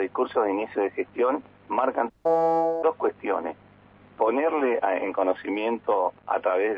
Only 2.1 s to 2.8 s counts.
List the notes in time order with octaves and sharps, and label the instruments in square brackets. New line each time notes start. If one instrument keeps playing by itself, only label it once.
[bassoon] E3